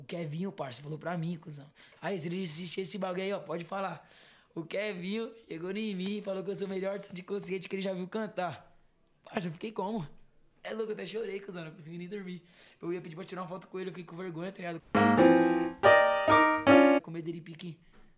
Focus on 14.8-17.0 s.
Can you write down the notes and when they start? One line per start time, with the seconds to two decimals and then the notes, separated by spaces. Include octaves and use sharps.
14.95 G#2 A#3
15.17 E3 F3 C4
15.83 G4 A#4 D5 D#5
16.28 D#4 A#4 D6
16.67 C#4 D4 F4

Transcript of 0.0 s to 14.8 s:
O Kevinho, parça, falou pra mim, cuzão. Aí, se ele assistir esse bagulho aí, ó, pode falar. O Kevinho chegou em mim e falou que eu sou o melhor artista de consciente que ele já viu cantar. Parça, eu fiquei como? É louco, até chorei, cuzão, não consegui nem dormir. Eu ia pedir pra tirar uma foto com ele, eu fiquei com vergonha, tá ligado?